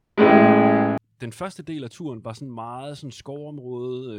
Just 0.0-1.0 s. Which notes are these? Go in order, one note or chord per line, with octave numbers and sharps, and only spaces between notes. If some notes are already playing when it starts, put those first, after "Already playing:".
A1 A2 G#3